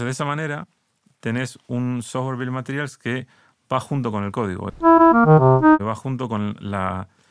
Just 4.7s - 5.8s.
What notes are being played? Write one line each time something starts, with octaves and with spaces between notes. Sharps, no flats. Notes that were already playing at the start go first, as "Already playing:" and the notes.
E4
E4
A#3
D#3
C3
D#4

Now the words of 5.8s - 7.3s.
y va junto con la,